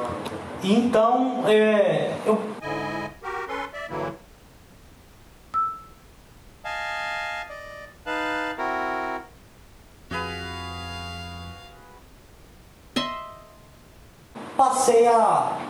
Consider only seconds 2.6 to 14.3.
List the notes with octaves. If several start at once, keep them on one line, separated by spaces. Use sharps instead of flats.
G#2 D3 E4 D#5 G#5
F#4 G4 A#4
C#4 A4 B4 C6
D5 E5
G2 D3 E3 F#3 A#3 E4
E6
D#5 F5 G#5 A5
D5 D#5
D#4 B4 F5 A5 F#6
C4 E4 F#4 A#4
F2 F3 F#4 G#4 B4 F5
D#5 E5 C6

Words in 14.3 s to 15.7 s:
passei a